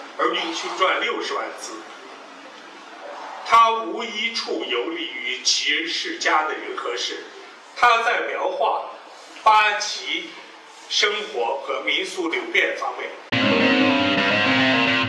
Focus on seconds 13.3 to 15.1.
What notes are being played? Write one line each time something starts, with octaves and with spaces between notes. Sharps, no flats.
A#2 C4
G#2 C#4
G2 A#3
G#2 C4
C4
C#4
G2
G2
G#2
A#2 C4
C3
A#2
A#2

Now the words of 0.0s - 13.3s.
《儿女英雄传》六十万字，它无一处游离于其人世家的人和事，他在描画八旗生活和民俗流变方面，